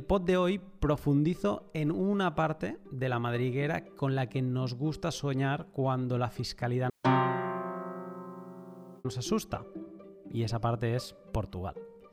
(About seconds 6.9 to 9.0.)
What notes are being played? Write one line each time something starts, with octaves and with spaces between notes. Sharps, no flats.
C3 F3 F#3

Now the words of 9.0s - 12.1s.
nos asusta, y esa parte es Portugal.